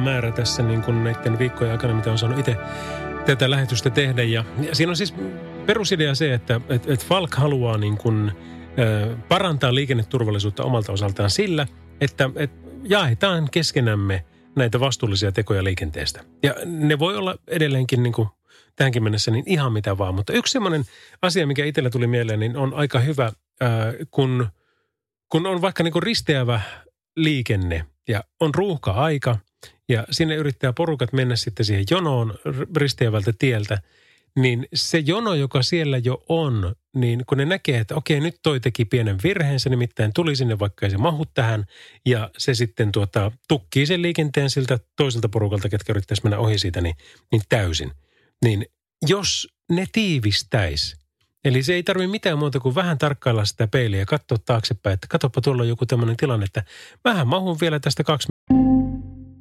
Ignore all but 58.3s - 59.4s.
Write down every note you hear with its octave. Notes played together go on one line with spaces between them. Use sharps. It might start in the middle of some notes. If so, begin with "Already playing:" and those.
F#1 C4